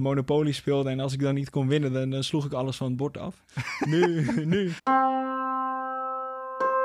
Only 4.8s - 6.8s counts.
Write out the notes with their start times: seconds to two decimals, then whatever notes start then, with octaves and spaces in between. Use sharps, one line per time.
4.87 C4
6.60 C5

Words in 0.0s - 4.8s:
Monopoly speelde en als ik dan niet kon winnen, dan, dan sloeg ik alles van het bord af. Nu, nu...